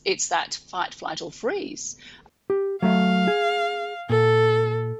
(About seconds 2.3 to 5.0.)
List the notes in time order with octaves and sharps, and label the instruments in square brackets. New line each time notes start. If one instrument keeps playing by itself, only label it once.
[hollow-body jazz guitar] G4
[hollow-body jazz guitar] F#3 A3 E5 [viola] F5
[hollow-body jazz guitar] G#4
[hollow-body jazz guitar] A#2 [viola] A4